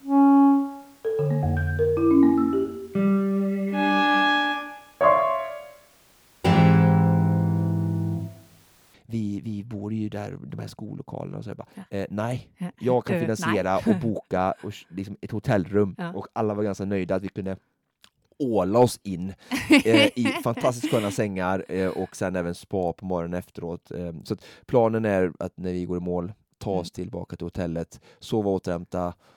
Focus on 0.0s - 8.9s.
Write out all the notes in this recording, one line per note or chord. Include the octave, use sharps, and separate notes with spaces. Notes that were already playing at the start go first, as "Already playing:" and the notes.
C#4
A4
D3
A#3
F2
G6
A#4
E4
C#4
A#3
E6
G4
G3
D4 G#5
C#5 D5 E5 F5 C6 C#6
G#2 E3 C4 E4 G4 G#4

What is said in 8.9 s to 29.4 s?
vi, vi bor ju där, de här skollokalerna och så jag bara, Ja. eh, nej, Ja. jag kan finansiera och boka och, liksom ett hotellrum Ja. och alla var ganska nöjda att vi kunde åla oss in eh, i fantastiskt sköna sängar eh, och sen även spa på morgonen efteråt. Eh, så planen är att när vi går i mål ta oss tillbaka till hotellet, sova återhämta,